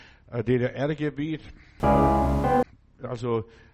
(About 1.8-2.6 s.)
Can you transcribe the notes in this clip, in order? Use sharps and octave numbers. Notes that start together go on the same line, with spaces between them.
C#2 E4 G#4 D5 F5
B3 C5 G5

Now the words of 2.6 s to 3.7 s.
Also